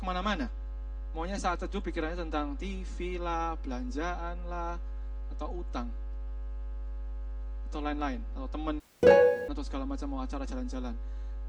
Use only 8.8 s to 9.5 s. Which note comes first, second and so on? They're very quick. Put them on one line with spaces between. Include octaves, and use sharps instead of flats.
B4 C#5 G#5